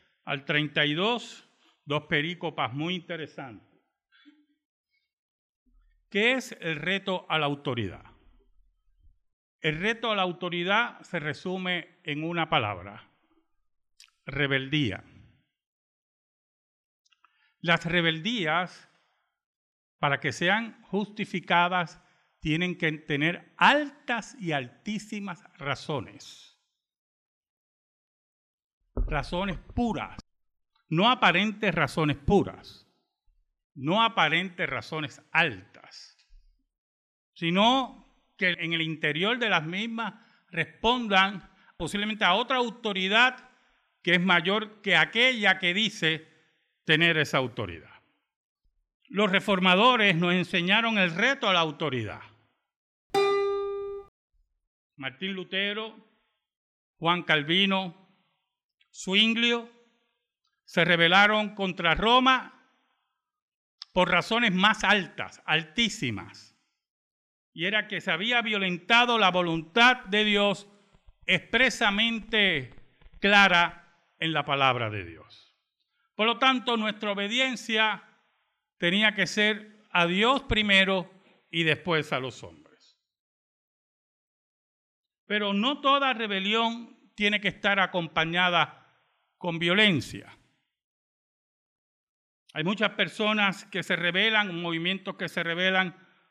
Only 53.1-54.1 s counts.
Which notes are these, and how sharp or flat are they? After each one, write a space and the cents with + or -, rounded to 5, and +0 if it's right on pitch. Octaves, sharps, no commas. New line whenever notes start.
G4 +35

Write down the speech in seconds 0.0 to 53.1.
al 32, dos perícopas muy interesantes. ¿Qué es el reto a la autoridad? El reto a la autoridad se resume en una palabra, rebeldía. Las rebeldías, para que sean justificadas, tienen que tener altas y altísimas razones. Razones puras, no aparentes razones puras, no aparentes razones altas, sino que en el interior de las mismas respondan posiblemente a otra autoridad que es mayor que aquella que dice tener esa autoridad. Los reformadores nos enseñaron el reto a la autoridad.